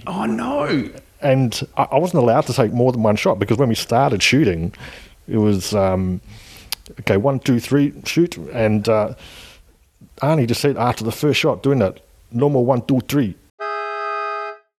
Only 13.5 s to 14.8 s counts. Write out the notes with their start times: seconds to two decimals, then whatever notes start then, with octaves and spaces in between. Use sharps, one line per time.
13.60 G#4 E5 D#6 G6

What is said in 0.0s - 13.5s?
Oh no! And I, I wasn't allowed to take more than one shot because when we started shooting, it was um, okay, one, two, three, shoot, and uh, Arnie just said after the first shot, doing that, no more one, two, three.